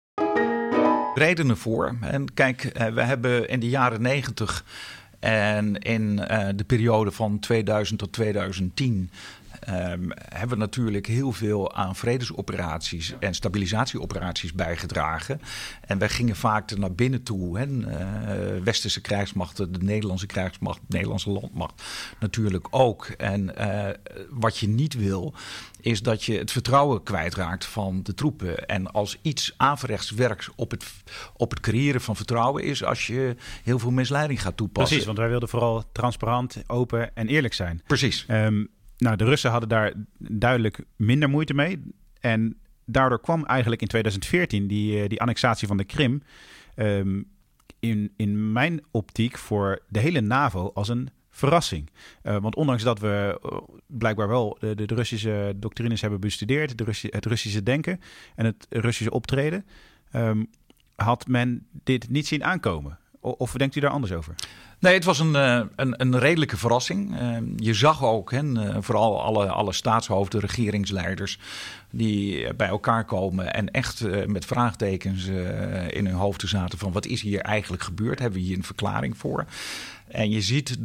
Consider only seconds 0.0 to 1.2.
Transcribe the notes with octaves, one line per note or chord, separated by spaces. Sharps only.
E4 G#4
A#3 G#4 A#6
B3 D#4 F#4 A4 D5 D#5
G#5 A5 B5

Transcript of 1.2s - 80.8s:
redenen voor. En kijk, we hebben in de jaren negentig en in uh, de periode van 2000 tot 2010 Um, hebben we natuurlijk heel veel aan vredesoperaties en stabilisatieoperaties bijgedragen. En wij gingen vaak naar binnen toe. Hè, uh, Westerse krijgsmachten, de Nederlandse krijgsmacht, de Nederlandse landmacht natuurlijk ook. En uh, wat je niet wil, is dat je het vertrouwen kwijtraakt van de troepen. En als iets averechts werkt op het, op het creëren van vertrouwen is als je heel veel misleiding gaat toepassen. Precies, want wij wilden vooral transparant, open en eerlijk zijn. Precies. Um, nou, de Russen hadden daar duidelijk minder moeite mee. En daardoor kwam eigenlijk in 2014 die, eh, die annexatie van de Krim. Um, in, in mijn optiek voor de hele NAVO als een verrassing. Uh, want ondanks dat we uh, blijkbaar wel de, de, Russische doctrines hebben bestudeerd, de Russi het Russische denken en het Russische optreden, um, had men dit niet zien aankomen. Of denkt u daar anders over? Nee, het was een, een, een redelijke verrassing. Je zag ook, hè, vooral alle, alle staatshoofden, regeringsleiders, die bij elkaar komen en echt met vraagtekens in hun hoofden zaten van wat is hier eigenlijk gebeurd? Hebben we hier een verklaring voor? En je ziet